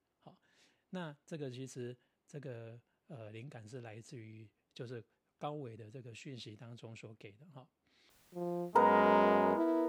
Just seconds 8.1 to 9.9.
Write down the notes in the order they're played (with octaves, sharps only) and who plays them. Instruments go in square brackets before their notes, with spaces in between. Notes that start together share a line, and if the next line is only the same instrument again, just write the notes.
[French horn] F3
[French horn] F#2 [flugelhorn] G#3 [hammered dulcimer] B3 A#4 A#5
[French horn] E4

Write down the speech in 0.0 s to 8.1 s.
好，那这个其实这个呃灵感是来自于就是高维的这个讯息当中所给的哈。